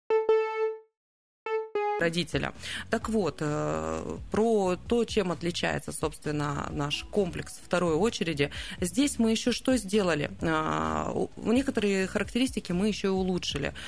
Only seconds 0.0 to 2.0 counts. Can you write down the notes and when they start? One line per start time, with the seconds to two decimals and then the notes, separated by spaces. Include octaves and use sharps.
0.10 A4
0.29 A4
1.46 A4
1.75 G#4